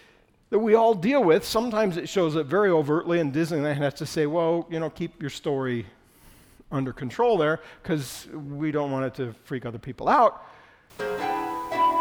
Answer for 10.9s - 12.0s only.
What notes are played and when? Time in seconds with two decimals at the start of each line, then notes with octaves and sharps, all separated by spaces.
10.99 F#3 A3 A#3 G#4 C5
11.18 D4 E4 G#4 B4 F#5 G5
11.71 B3 D4 E4 F#4 E5 F#5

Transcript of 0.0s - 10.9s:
that we all deal with. Sometimes it shows up very overtly, and Disneyland has to say, well, you know, keep your story under control there because we don't want it to freak other people out.